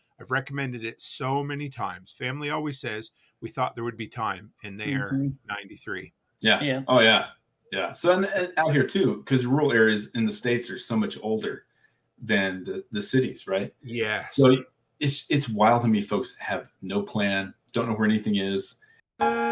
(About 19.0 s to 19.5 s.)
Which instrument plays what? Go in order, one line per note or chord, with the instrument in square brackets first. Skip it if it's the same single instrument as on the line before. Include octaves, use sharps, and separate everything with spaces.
[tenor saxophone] A#3 [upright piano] G#5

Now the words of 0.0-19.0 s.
I've recommended it so many times. Family always says we thought there would be time, and they are Mhm. 93. Yeah. Yeah. Oh, yeah. Yeah. So, and, and out here too, because rural areas in the states are so much older than the, the cities, right? Yeah. So it's it's wild to me. Folks have no plan, don't know where anything is,